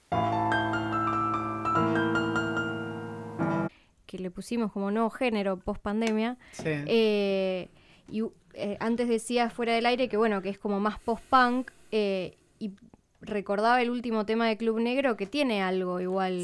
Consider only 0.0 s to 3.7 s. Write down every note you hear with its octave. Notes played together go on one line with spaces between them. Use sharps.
A1 A2 E3 F5
A5
G6
F6
E6
D6
E6
D6
E6
A2 E3 A#3 F6
G6
F6
F6
F6
G1 G2 E3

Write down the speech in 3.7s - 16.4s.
que le pusimos como nuevo género post pandemia. Sí. Eh, y eh, antes decía fuera del aire que bueno, que es como más post-punk. eh, y recordaba el último tema de Club Negro que tiene algo igual.